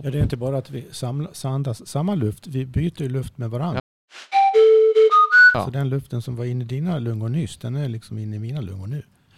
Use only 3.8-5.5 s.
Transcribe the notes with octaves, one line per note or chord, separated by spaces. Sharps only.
G5
A4
A4
D#6
F#6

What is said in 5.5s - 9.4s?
Ja. Så den luften som var inne i dina lungor nyss, den är liksom inne i mina lungor nu.